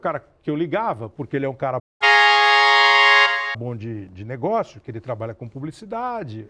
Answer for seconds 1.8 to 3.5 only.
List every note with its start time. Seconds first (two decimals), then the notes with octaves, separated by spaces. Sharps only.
2.02 G#4 C#5 F5 G#5 A#5 C6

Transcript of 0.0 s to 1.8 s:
cara que eu ligava, porque ele é um cara